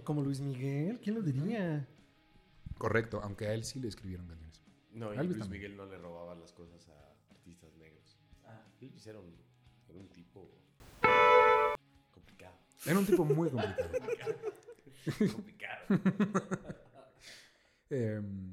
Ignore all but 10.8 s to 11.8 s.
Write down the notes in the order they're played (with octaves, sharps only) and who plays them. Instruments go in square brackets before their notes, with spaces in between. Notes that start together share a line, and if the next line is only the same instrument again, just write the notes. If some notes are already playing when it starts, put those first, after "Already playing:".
[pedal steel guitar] A4 D5 [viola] B4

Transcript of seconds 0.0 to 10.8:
Como Luis Miguel, ¿quién lo diría? Correcto, aunque a él sí le escribieron canciones. No, y Elvis Luis también. Miguel no le robaba las cosas a artistas negros. Ah, Elvis era un, era un tipo